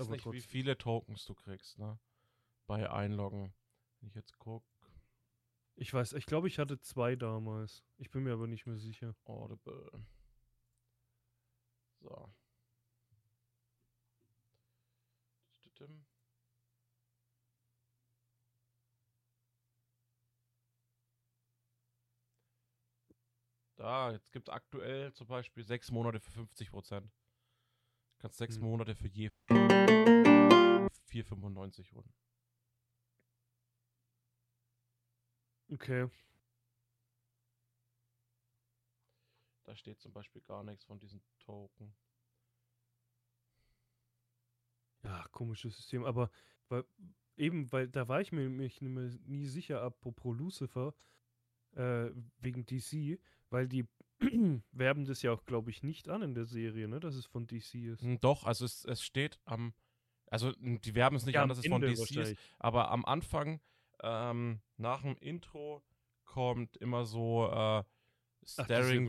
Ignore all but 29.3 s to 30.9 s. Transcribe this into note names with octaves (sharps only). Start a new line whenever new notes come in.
A#2 G3
G3
A3
A#3
A#2 G3 D4
F4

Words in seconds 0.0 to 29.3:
aber nicht, wie trotzdem. viele Tokens du kriegst, ne? Bei Einloggen. Wenn ich jetzt gucke. Ich weiß, ich glaube, ich hatte zwei damals. Ich bin mir aber nicht mehr sicher. Audible. So. Da, jetzt gibt es aktuell zum Beispiel sechs Monate für 50 Prozent. Kannst sechs Hm. Monate für je